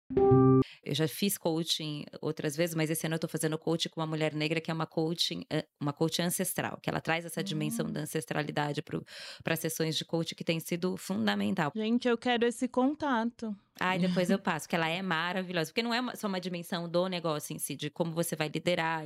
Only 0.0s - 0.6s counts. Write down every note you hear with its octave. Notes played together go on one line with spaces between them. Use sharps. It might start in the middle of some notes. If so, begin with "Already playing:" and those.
C4
G4
C3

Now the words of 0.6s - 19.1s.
Eu já fiz coaching outras vezes, mas esse ano eu tô fazendo coaching com uma mulher negra que é uma coaching, eh, uma coaching ancestral, que ela traz essa dimensão da hum. ancestralidade para sessões de coaching que tem sido fundamental. Gente, eu quero esse contato. Ai, depois eu passo, que ela é maravilhosa. Porque não é só uma dimensão do negócio em si, de como você vai liderar